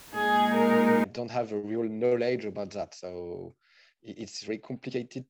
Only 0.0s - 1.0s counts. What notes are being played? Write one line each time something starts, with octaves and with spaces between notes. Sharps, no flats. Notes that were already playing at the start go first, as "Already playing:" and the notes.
A#2 G#3 D#4 G#4
A#4